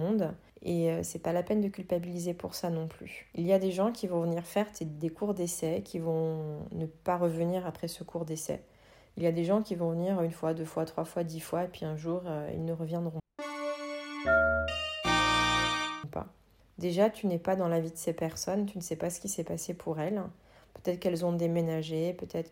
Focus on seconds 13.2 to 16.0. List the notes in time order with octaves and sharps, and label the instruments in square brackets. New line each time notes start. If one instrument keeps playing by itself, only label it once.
[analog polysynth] D4 C#6
[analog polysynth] D#2 [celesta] C#5 E5 F6
[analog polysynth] D#5 [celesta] F7
[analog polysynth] A#1 F3 G5 [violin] D#4 D6